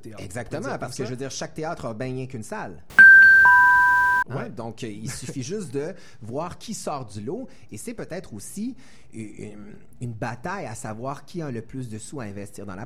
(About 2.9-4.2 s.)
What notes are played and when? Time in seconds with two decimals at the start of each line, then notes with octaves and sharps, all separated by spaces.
2.99 G6
3.22 G6
3.45 B5